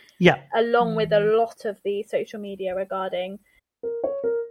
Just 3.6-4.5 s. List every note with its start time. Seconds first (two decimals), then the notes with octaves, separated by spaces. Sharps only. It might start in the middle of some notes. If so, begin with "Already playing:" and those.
3.83 A#4
4.04 C#5
4.24 A#4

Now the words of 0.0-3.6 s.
Yeah. Along mm. with a lot of the social media regarding